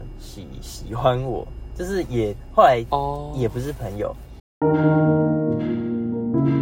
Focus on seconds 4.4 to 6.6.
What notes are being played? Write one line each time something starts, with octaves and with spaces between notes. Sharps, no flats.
D#3 A#4
D#3
A#3
A#3
A#2
A#2
A#3
A#3
C#3 E4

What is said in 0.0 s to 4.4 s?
喜 喜欢我，就是也后来哦，也不是朋友，